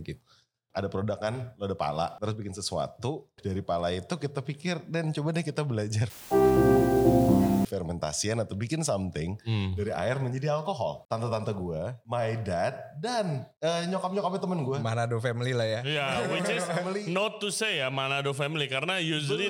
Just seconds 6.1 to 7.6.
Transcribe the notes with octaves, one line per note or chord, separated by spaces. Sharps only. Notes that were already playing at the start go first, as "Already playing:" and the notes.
C2 G4
A#2 F3 C4
C2
A#2 F3 C4
G2